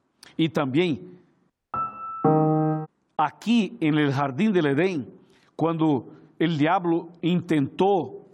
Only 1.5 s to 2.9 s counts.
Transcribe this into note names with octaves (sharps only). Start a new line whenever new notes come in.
E6
D#3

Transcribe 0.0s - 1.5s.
Y también